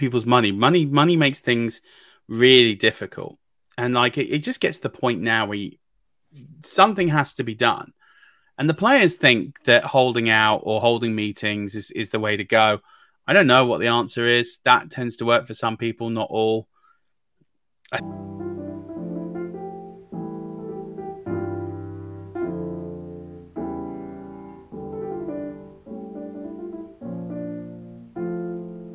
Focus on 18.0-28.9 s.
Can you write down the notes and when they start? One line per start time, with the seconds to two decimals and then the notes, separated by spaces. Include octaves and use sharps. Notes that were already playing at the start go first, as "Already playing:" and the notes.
Already playing: G2 E3 G3
18.11 E4
18.40 F4
18.58 D4
18.68 E4
18.89 E4
18.96 A2 F3 D4
19.10 D4
19.15 E4
19.35 F4
19.54 G4
20.12 A2 E3 G3
20.59 A4
20.69 G4
20.98 G4
21.26 G2 E3 G3 F4
22.35 F4
22.41 F2 D3 F3 E4
23.56 E2 C#3 G3 E4
24.72 E2 D3 G3
24.92 A4
25.01 G4
25.11 F4
25.20 E4
25.28 D4
25.86 A2 G3 C#4
26.15 D4
26.35 D4
26.44 E4
26.58 F4
26.72 E4
27.01 A#2 F3 C#4
27.30 D4
28.15 A2 F3 F4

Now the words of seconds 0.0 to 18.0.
people's money. Money money makes things really difficult, and like it, it just gets to the point now where you, something has to be done. And the players think that holding out or holding meetings is, is the way to go. I don't know what the answer is. That tends to work for some people, not all. I